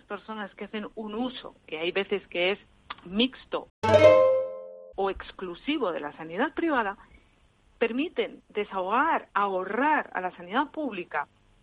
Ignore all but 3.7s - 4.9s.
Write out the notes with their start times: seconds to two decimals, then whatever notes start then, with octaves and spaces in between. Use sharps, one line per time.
3.83 A3
3.89 E4
3.94 D#5
3.99 D#4
4.04 C5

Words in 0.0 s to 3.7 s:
personas que hacen un uso, que hay veces que es mixto